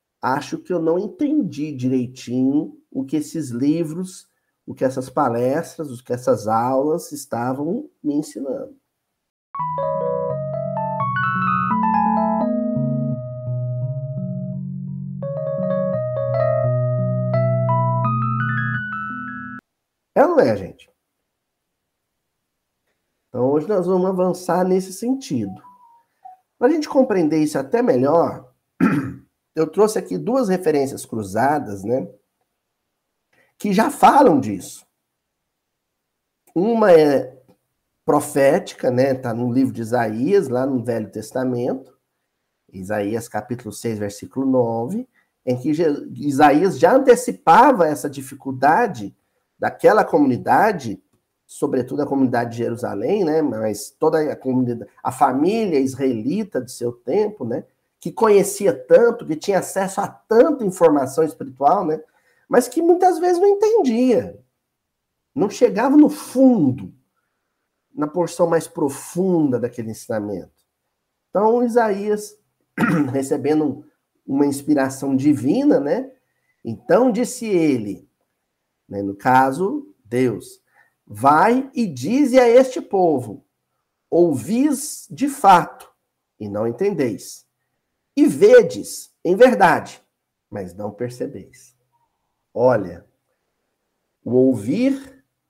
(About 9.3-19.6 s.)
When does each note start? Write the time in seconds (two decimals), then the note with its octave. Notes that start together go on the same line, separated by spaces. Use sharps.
9.55 C#6
9.59 D#3 B5
9.78 C#5
9.83 D#5
9.95 F#3
10.01 B4
10.06 C#5
10.30 C#3 D#5
10.54 E5
10.65 F#3
10.77 A5
11.00 B2 C#6
11.16 F#6
11.23 E6
11.36 F#3
11.42 E6
11.47 D#6
11.70 A3 B5
11.83 A5
11.94 G#5
12.06 A3
12.17 E5
12.41 B3 D#5
12.76 C#3
13.11 B2
13.47 B2
13.82 C#3
14.17 F#3
14.52 C#3
14.88 C#3
15.23 D#3 C#5
15.37 D#5
15.47 C#5
15.58 F#3 D#5
15.70 C#5
15.93 B2 D#5
16.17 C#5
16.28 B2
16.34 E5
16.40 D#5
16.64 B2
16.99 F#3
17.34 B2 E5
17.69 B2 B5
18.04 A3 D#6
18.22 E6
18.40 D#3 F#6
18.49 A6
18.58 G#6
18.74 G#3 F#6
18.93 E6
19.10 B3
19.28 G#6